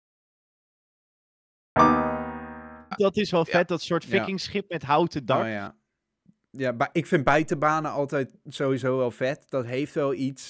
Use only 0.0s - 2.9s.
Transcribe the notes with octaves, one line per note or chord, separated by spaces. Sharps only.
D#2 B3 D#4 D6